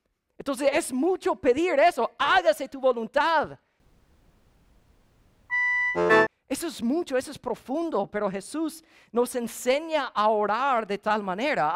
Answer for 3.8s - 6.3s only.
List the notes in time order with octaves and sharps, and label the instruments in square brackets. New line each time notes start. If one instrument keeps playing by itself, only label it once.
[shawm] B5
[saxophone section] F2
[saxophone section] B2 E3 A3 [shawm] A5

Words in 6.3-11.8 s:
Eso es mucho, eso es profundo, pero Jesús nos enseña a orar de tal manera,